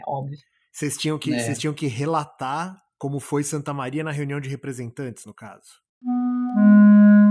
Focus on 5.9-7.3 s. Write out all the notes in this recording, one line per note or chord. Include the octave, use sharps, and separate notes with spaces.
B3
G#3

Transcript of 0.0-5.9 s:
Óbvio. Vocês tinham que, é. vocês tinham que relatar como foi Santa Maria na reunião de representantes, no caso.